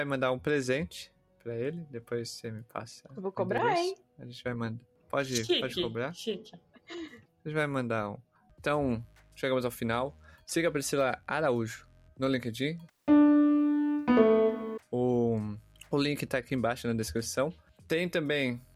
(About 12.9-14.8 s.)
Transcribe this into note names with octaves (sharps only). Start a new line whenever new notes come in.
D4
B3
A3